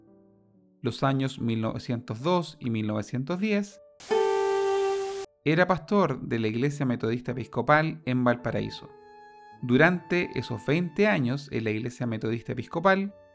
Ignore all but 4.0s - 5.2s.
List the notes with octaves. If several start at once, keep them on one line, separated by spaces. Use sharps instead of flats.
G4 A4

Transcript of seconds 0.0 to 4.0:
Los años 1902 y 1910